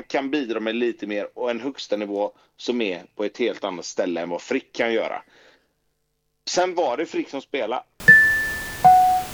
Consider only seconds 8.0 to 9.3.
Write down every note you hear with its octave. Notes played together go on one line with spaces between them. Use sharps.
A6
F#5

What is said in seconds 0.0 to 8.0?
kan bidra med lite mer och en högsta nivå som är på ett helt annat ställe än vad Frick kan göra. Sen var det Frick som spelade